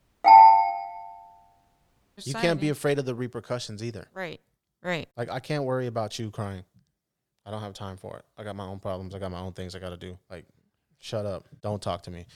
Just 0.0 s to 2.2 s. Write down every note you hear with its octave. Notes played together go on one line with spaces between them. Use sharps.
F5 G5 A5